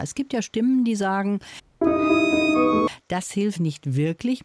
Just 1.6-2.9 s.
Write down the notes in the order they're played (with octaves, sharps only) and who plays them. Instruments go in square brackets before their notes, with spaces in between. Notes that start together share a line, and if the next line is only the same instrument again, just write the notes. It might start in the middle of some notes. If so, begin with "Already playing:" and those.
[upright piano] E4
[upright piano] D#4 [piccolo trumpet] D#6
[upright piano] E4
D#4
[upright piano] B3 [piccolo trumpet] C#6
[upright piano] A3